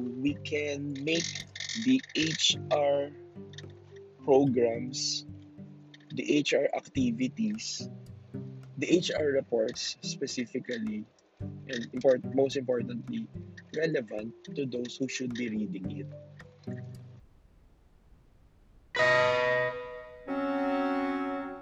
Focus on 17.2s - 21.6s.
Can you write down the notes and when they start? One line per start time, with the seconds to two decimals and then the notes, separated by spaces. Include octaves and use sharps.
18.96 B4 D#5
20.27 F#3 C4 C#4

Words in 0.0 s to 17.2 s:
we can make the HR programs the HR activities the HR reports specifically and import, most importantly relevant to those who should be reading it.